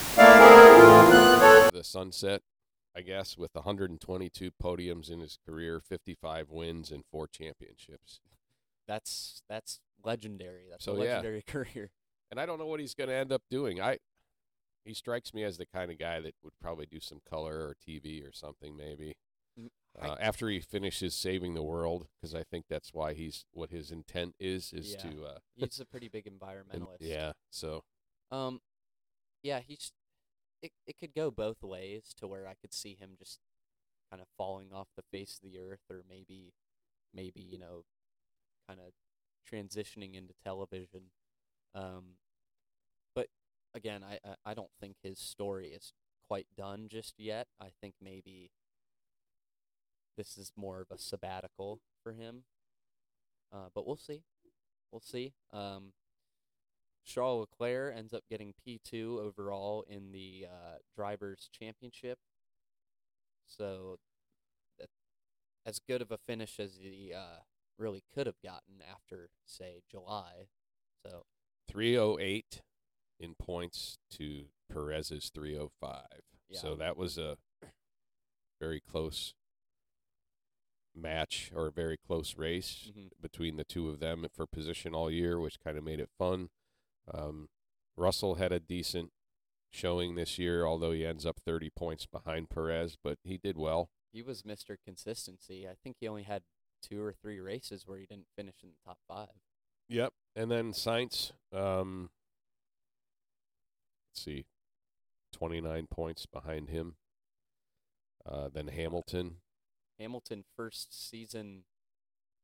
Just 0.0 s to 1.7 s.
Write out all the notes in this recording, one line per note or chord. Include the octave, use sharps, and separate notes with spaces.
A3 A#3 E4 D5 F5
A3 B3 C4 E4 G#4 A#4
A2 E3 F4
B3 F#6
A4 C#5